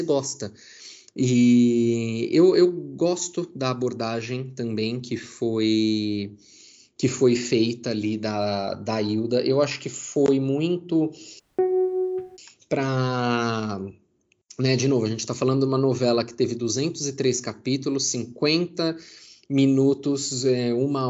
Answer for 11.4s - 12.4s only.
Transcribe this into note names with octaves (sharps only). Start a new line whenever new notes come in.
F#4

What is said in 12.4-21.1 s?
para. Né, de novo, a gente está falando de uma novela que teve 203 capítulos, 50 minutos, é, uma